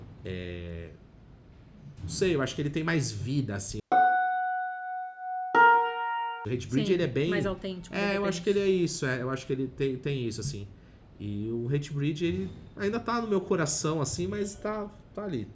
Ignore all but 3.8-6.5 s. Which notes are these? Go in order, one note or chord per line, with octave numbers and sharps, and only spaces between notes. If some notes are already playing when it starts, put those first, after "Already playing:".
F#5
A#4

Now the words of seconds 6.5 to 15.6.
O Hate Breed Sim, ele é bem. mais autêntico. É, eu acho que ele é isso, é, eu acho que ele tem, tem isso, assim. E o Hate Breed, ele ainda tá no meu coração, assim, mas tá, tá ali,